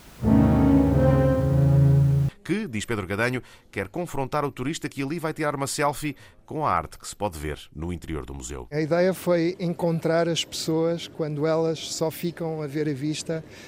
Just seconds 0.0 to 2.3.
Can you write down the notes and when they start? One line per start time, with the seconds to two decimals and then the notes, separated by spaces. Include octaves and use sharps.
0.22 D2 G2 B2 D#3 A3 C#4
0.92 C#3 C4
1.34 E2 C#3